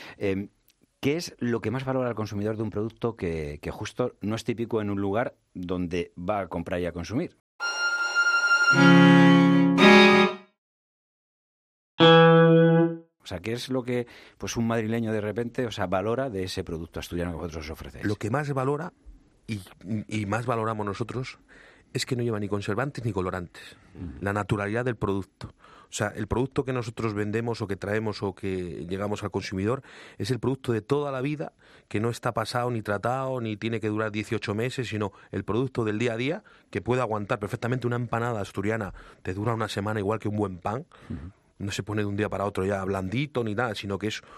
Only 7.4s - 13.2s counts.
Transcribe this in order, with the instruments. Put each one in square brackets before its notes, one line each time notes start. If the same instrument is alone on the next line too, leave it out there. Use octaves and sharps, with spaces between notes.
[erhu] F6
F6
[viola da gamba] C#3 F3 C#4
[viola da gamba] G3 G#3 F#4 [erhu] D#6
[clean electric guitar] E3